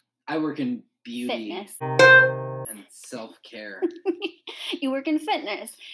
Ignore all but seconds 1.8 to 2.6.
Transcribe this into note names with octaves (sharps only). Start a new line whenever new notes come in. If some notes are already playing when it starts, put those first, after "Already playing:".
Already playing: C3 D#3
C5